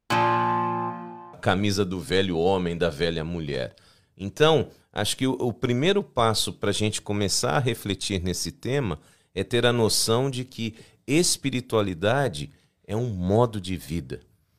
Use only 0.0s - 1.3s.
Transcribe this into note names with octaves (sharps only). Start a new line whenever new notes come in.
A#2 F3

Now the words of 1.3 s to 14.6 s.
camisa do velho homem, da velha mulher. Então, acho que o, o primeiro passo para a gente começar a refletir nesse tema é ter a noção de que espiritualidade é um modo de vida.